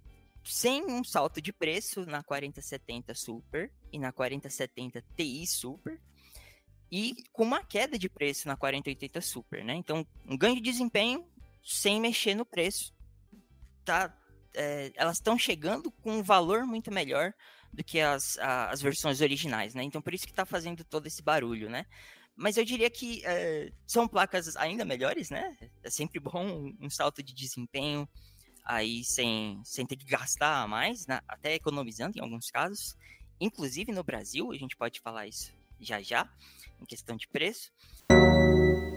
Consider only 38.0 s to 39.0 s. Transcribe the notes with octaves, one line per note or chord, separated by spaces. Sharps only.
D#2 F#3 B6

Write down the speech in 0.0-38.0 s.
sem um salto de preço na 4070 Super e na 4070 Ti Super, e com uma queda de preço na 4080 Super, né? Então, um ganho de desempenho sem mexer no preço. Tá, é, elas estão chegando com um valor muito melhor do que as, a, as versões originais, né? Então por isso que está fazendo todo esse barulho, né? Mas eu diria que é, são placas ainda melhores, né? É sempre bom um, salto de desempenho aí sem, sem ter que gastar mais, né? até economizando em alguns casos. Inclusive no Brasil, a gente pode falar isso já já, em questão de preço.